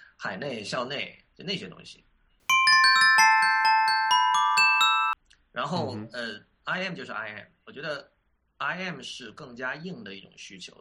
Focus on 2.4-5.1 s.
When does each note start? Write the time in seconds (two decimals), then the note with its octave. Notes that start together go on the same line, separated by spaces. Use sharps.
2.49 C6 D7
2.67 A6
2.72 C6
2.84 G6
2.96 E6
3.01 A6
3.18 A5 C7
3.42 G6
3.65 A5
3.88 G6
4.11 B5
4.34 D6
4.57 G6 E7
4.81 E6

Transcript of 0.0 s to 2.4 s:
海内、校内就那些东西。